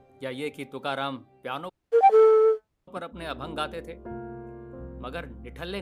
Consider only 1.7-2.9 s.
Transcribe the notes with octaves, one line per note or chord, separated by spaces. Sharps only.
A#4
G5
A4